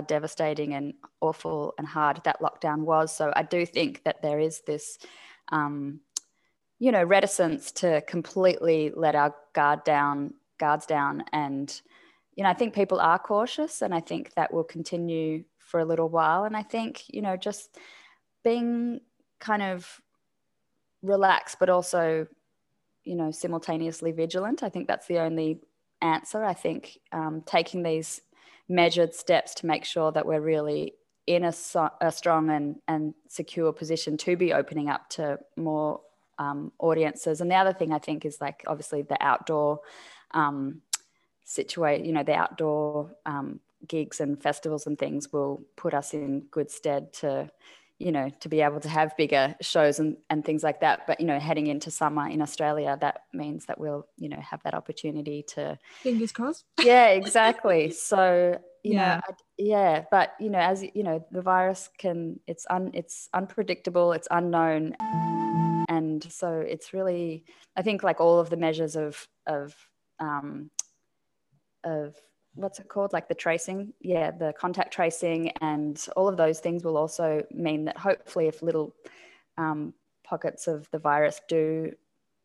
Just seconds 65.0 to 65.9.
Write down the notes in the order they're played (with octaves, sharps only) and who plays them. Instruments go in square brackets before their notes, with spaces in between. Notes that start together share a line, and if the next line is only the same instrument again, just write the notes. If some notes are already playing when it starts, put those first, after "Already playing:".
Already playing: [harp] A3 D4 [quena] A5
[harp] E3
D4
E3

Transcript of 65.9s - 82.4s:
And so it's really, I think like all of the measures of, of, um, of what's it called? Like the tracing? Yeah the contact tracing and all of those things will also mean that hopefully if little um, pockets of the virus do